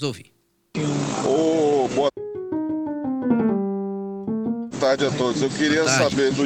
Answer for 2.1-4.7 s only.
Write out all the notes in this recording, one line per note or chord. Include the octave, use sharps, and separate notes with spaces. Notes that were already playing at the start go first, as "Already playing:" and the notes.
G#4
F#4
D#4
D#4
D4
C4
B3
A#3
A3
G3
A3
A#3